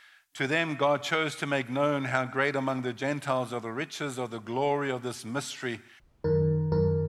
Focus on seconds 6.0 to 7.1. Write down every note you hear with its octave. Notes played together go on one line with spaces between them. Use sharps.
F#2 D#3 A#4
F#2 D#3 A#4